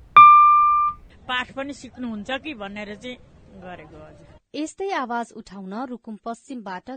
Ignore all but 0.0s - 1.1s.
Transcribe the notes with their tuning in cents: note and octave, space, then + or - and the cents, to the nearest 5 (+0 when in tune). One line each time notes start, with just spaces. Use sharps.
D6 +20